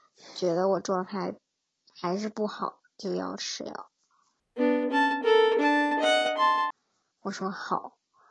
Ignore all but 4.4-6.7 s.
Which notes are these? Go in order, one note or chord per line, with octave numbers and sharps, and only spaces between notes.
B3 D4
C#4 A5
A4 A#4
D4 A5
D#5 F#5
A5 C6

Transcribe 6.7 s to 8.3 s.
我说好，